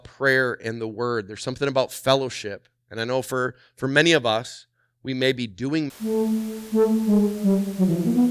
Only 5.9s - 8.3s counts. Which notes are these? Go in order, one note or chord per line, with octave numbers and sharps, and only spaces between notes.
A3
A3
G#3
G3
F#3
E3
F3
A#3
B3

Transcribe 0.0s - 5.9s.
prayer and the word. There's something about fellowship. And I know for, for many of us, we may be doing